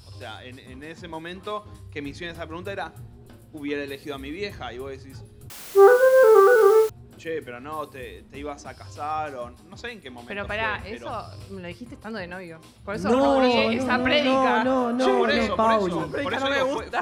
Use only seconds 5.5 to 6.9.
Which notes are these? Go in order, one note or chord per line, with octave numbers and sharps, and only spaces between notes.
G4
B4
C5
C5
A4
G4
B4
A4
G4
A4